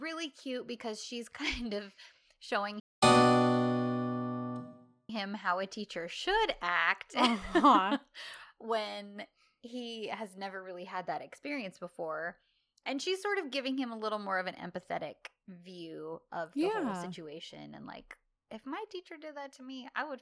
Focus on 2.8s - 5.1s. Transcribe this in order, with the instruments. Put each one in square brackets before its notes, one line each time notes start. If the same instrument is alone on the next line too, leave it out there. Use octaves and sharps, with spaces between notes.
[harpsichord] B2 D4 F#5 G5 D#6